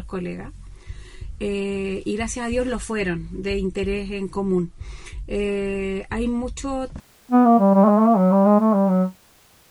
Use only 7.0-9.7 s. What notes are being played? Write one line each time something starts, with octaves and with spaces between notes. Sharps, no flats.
B3
A#3
G3
G3
A3
G#3
A3
A#3
F#3
G3
G#3
A3
G3
F#3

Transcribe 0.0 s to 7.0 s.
colegas. Y gracias a Dios lo fueron, de interés en común. hay mucho